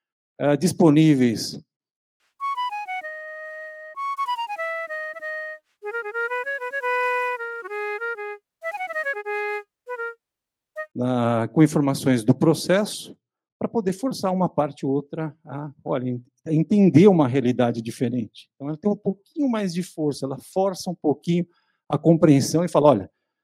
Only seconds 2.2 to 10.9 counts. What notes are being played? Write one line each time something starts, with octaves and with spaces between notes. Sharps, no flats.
C#6
B5
G#5
F#5
D#5
C#6
C#6
B5
A#5
G#5
E5
D#5
E5
D#5
G#4
A#4
G#4
A#4
B4
C#5
B4
C#5
B4
A#4
F#4
G#4
A#4
G#4
E5
G#5
F#5
E5
D#5
C#5
G#4
G#4
B4
A#4
D#5